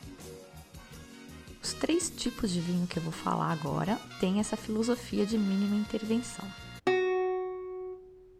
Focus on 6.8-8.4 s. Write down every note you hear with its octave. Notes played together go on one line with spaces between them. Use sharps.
F#4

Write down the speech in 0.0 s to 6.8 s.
Os três tipos de vinho que eu vou falar agora têm essa filosofia de mínima intervenção.